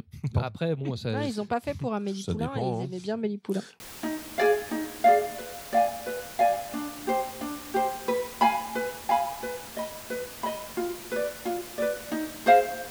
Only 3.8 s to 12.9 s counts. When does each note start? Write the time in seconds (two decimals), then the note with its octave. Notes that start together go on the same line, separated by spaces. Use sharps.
4.03 D#4
4.38 G#4 D5 F5
4.71 D#4
5.04 G#4 D5 F5
5.38 B4
5.73 D5 F5 G#5
6.06 B4
6.39 D5 F5 G#5
6.74 D4
7.07 G4 C5
7.41 D4
7.74 G4 C5
8.08 B4
8.41 F5 G#5 B5
8.75 B4
9.09 F5 G#5 B5
9.43 B4
9.77 D#5 B5
10.10 B4
10.43 D#5 B5
10.77 F4
11.12 B4 D5
11.45 F4
11.78 B4 D5
12.12 D#4
12.46 G#4 C5 F5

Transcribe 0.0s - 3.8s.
Après, bon, ça. Non, ils ont pas fait pour Amélie Ça Poulain. dépend, Ils hein. aimaient bien Amélie Poulain.